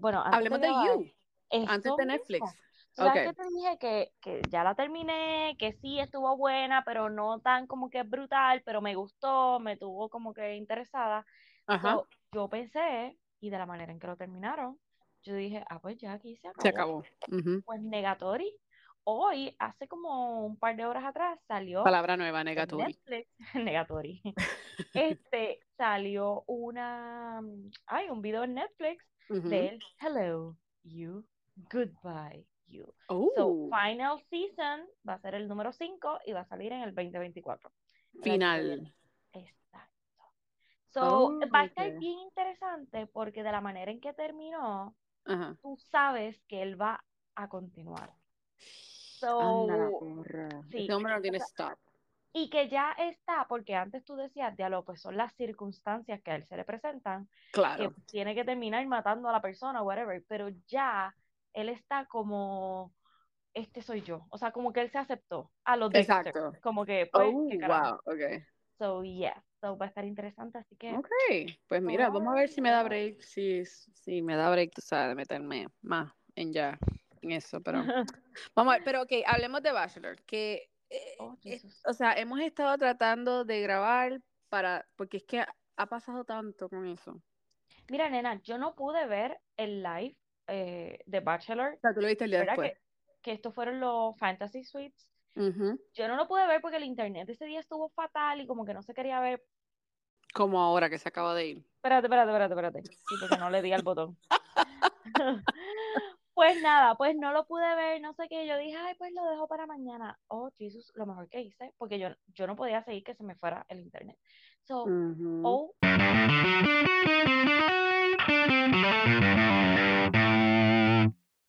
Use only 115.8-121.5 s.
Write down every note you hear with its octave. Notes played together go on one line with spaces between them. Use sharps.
F#2
G2
A2
D3
F#3
D4
F#4
D#4
C4
D4
D#4
F#4
D4
C4
F#3
G3
A3
A#2
G2
A2
G2
F#2
G2
A2